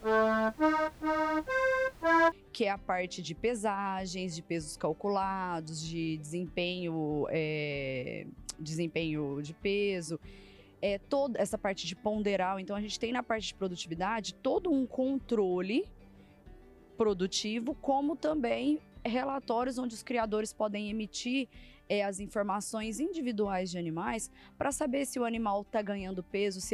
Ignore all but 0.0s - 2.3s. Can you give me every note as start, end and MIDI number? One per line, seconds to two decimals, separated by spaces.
0.04 0.48 57
0.60 0.87 63
1.03 1.38 63
1.48 1.87 72
2.04 2.28 64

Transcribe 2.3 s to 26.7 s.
que é a parte de pesagens, de pesos calculados, de desempenho, é, desempenho de peso, é toda essa parte de ponderal. Então a gente tem na parte de produtividade todo um controle produtivo, como também relatórios onde os criadores podem emitir é, as informações individuais de animais para saber se o animal está ganhando peso, se